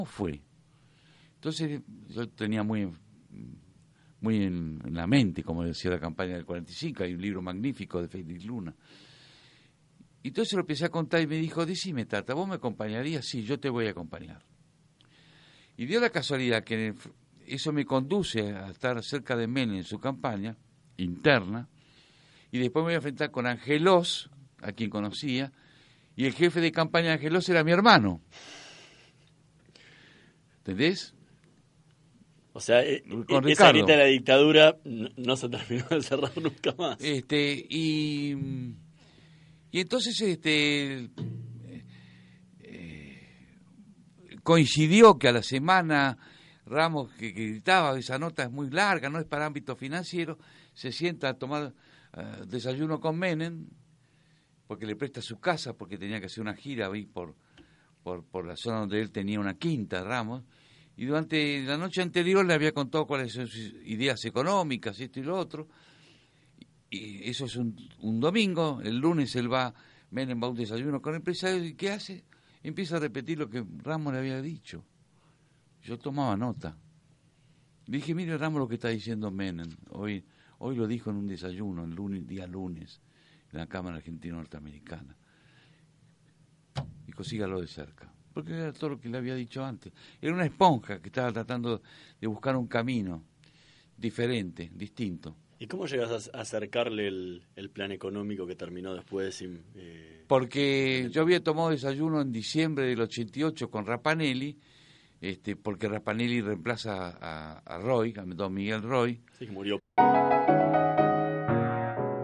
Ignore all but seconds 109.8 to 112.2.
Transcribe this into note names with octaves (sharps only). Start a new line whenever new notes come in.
C#3 G#3 B3 F#5 A#5
E5 G#5
E5 G#5
D#3 G#3 C#4 F#5
E5
D#5 F#5
D#3 G#3 C#4 D#5 F#5
A#2 A#3 C#4
B2 G#3 C#4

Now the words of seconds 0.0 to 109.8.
fue? Entonces yo tenía muy muy en, en, la mente, como decía la campaña del 45, hay un libro magnífico de Félix Luna. Y entonces lo empecé a contar y me dijo, decime, Tata, ¿vos me acompañarías? Sí, yo te voy a acompañar. Y dio la casualidad que eso me conduce a estar cerca de Menem en su campaña interna, y después me voy a enfrentar con Angelos, a quien conocía, y el jefe de campaña de Angelos era mi hermano. ¿Entendés? O sea, con esa grita de la dictadura no, no, se terminó de cerrar nunca más. Este, y, y entonces este, eh, coincidió que a la semana Ramos, que, gritaba, esa nota es muy larga, no es para ámbito financiero, se sienta a tomar eh, desayuno con Menem, porque le presta su casa, porque tenía que hacer una gira ahí por, por, por la zona donde él tenía una quinta, Ramos, y durante la noche anterior le había contado cuáles son sus ideas económicas, esto y lo otro, y eso es un, un domingo, el lunes él va, Menem va a un desayuno con el empresario, y ¿qué hace? Empieza a repetir lo que Ramos le había dicho. Yo tomaba nota. Dije, mire Ramos lo que está diciendo Menem, hoy, hoy lo dijo en un desayuno, el lunes, día lunes, en la Cámara Argentina Norteamericana. Y consígalo de cerca. Porque era todo lo que le había dicho antes. Era una esponja que estaba tratando de buscar un camino diferente, distinto. ¿Y cómo llegas a acercarle el, el plan económico que terminó después? sin, eh, Porque yo había tomado desayuno en diciembre del 88 con Rapanelli, este, porque Rapanelli reemplaza a, a Roy, a don Miguel Roy. Sí, que murió